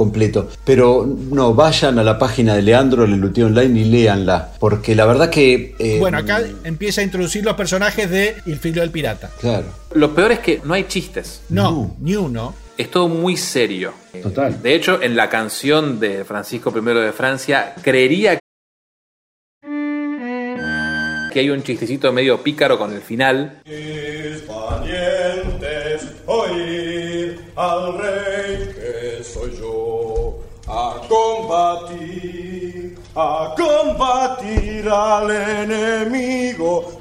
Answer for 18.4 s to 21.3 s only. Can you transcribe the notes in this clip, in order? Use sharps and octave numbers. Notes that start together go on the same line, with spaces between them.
D4
B3
D#2 G6